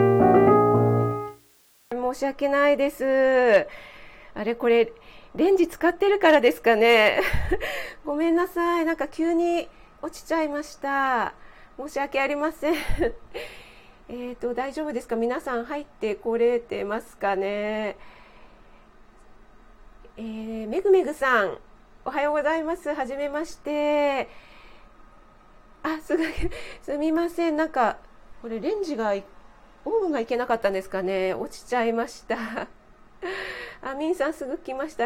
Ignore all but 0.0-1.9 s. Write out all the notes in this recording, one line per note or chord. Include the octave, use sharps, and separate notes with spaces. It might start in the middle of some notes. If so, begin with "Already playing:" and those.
Already playing: A#2 G4
A#1 F#4
G4
A#1 G#4
A#2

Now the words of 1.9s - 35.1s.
申し訳ないです。あれ、これ、レンジ使ってるからですかね。ごめんなさい。なんか急に落ちちゃいました。申し訳ありません。えっと、大丈夫ですか？皆さん入ってこれてますかね？えー、めぐめぐさん、おはようございます。はじめまして。あ、すごい。すみません。なんか、これレンジが、オーブンがいけなかったんですかね。落ちちゃいました。あ、みんさんすぐ来ました。